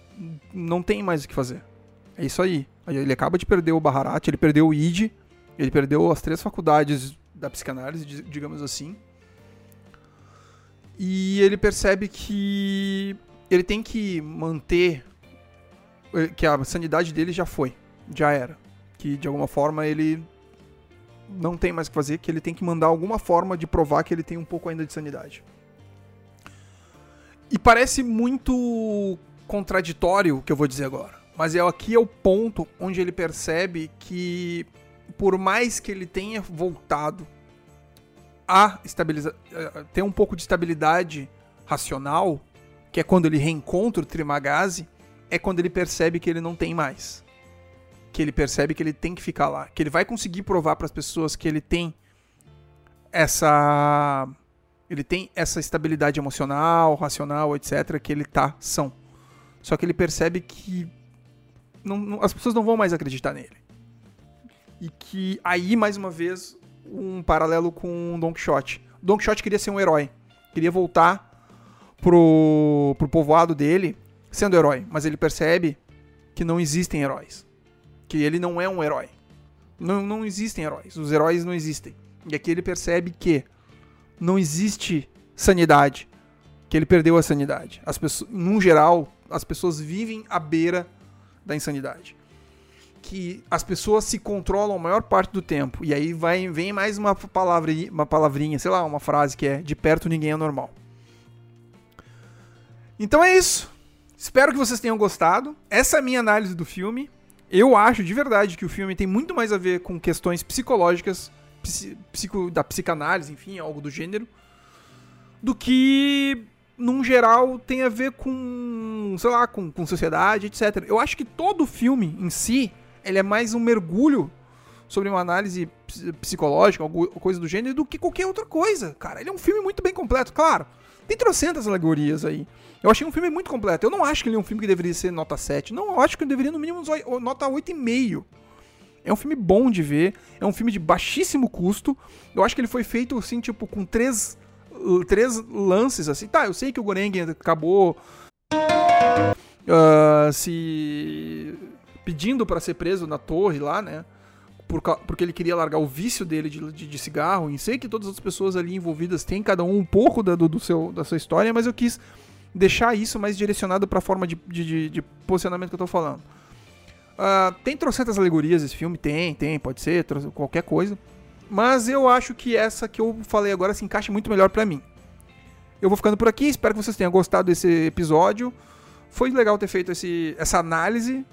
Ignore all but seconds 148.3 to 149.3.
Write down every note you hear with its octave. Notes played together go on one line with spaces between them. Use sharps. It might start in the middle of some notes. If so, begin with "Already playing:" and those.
D#4
F4
C#5
B3
G#2